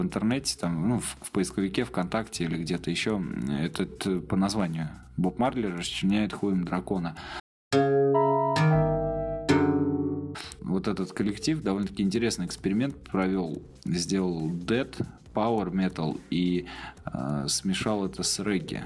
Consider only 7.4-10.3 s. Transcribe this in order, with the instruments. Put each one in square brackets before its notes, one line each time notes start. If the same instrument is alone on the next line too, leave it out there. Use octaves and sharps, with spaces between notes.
[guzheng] C#3
[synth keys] E5 A#5 B5
[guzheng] D#3 D5
[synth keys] G1 E5 G5
[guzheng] F#2 D3 [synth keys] D4 F#4 G#4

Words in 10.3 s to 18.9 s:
Вот этот коллектив довольно-таки интересный эксперимент провел. Сделал Dead, Power Metal и э, смешал это с регги,